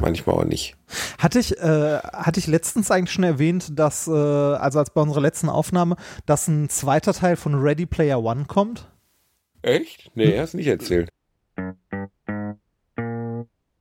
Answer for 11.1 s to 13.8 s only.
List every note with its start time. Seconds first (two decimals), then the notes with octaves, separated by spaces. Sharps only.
11.58 F#2
11.93 G2
12.29 G#2
12.98 A#2